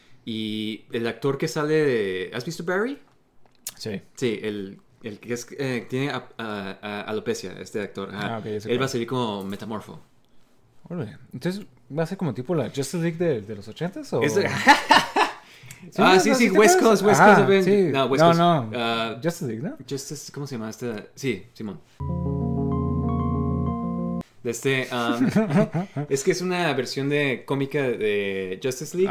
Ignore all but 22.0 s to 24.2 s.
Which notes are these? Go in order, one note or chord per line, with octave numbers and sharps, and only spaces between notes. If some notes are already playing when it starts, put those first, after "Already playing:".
Already playing: E2 C#3 B5
F3
C#3
A#3
C#3
E2 C6
E2
A#3
C#6
E2 C6
C#3
F3
A#3 C6
F3
F3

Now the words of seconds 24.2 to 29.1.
De este, um, es que es una versión de cómica de Justice League.